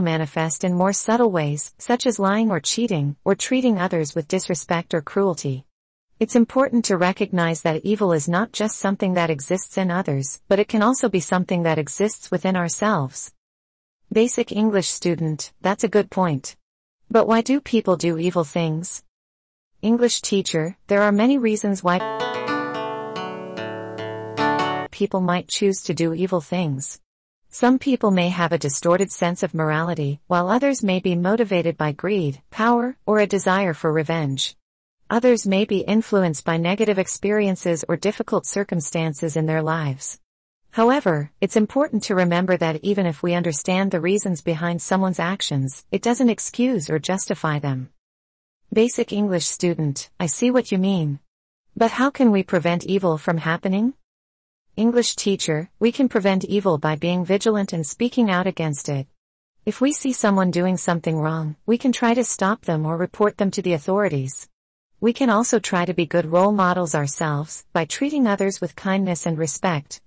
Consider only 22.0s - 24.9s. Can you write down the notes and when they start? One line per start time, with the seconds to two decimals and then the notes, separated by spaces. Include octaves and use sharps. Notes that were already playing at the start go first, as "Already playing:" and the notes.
Already playing: C#3 A3
22.20 B3
22.34 B2
22.47 D3 D4
22.74 A3
23.16 F#3
23.57 A2
23.98 A2
24.37 D3 A3 D4
24.59 F#3 F#4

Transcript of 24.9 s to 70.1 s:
people might choose to do evil things. Some people may have a distorted sense of morality, while others may be motivated by greed, power, or a desire for revenge. Others may be influenced by negative experiences or difficult circumstances in their lives. However, it's important to remember that even if we understand the reasons behind someone's actions, it doesn't excuse or justify them. Basic English student, I see what you mean. But how can we prevent evil from happening? English teacher, we can prevent evil by being vigilant and speaking out against it. If we see someone doing something wrong, we can try to stop them or report them to the authorities. We can also try to be good role models ourselves by treating others with kindness and respect